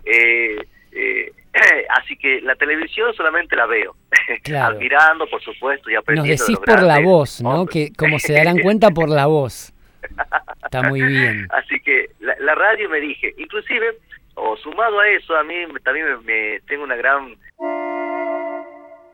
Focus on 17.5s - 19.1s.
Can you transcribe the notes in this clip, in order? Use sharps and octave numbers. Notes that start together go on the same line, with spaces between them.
D4 F4 E5 A#5